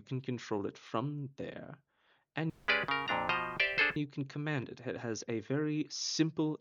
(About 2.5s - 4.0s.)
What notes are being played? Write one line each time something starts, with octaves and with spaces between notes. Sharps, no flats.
G#3 C#4 G4 G#4 B4 D5
C#3 A#4
F2 A#2 D4 A#5
B2 F3 C5 D#5 A#5
G4 C5 D5 E5 G5
D4 G#4 A4 C5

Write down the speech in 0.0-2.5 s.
can control it from there, and